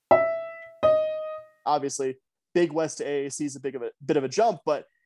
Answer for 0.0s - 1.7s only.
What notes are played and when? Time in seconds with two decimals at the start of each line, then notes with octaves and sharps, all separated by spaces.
0.11 E5
0.83 D#5